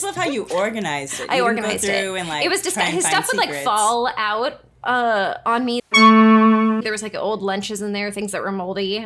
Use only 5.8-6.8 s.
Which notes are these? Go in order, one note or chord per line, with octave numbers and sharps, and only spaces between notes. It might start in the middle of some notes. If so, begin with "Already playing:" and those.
A3 C#6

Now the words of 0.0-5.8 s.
just love how you organized it. I You didn't organized go it. And, like, it was just his find stuff would like fall out uh, on me.